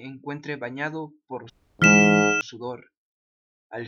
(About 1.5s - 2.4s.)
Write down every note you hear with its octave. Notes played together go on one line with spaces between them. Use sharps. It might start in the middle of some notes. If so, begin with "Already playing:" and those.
G#2 E3 G#3 F6 B6 E7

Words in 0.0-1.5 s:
encuentre bañado por